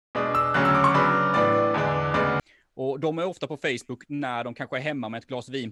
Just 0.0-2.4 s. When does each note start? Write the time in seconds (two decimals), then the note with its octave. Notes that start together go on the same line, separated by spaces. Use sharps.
0.15 B2 G#3 D4
0.35 E6
0.54 D2 C#3 F#3 C#4 F#6
0.65 E6
0.75 D6
0.84 C#6
0.94 C#3 F#3 B3 D4 B5
1.34 A2 E3 B3 D4 D5
1.74 E2 D3 G#3 D4
2.14 D2 C#3 G#3 B3 D4 D5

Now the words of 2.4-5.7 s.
Och de är ofta på Facebook när de kanske är hemma med ett glas vin